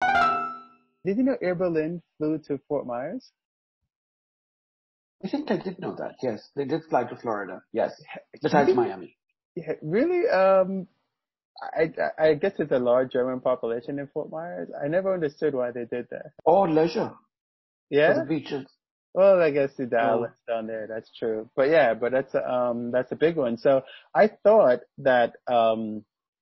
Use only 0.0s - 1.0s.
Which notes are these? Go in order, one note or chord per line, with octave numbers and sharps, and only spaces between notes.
F#5
G5
F5
E6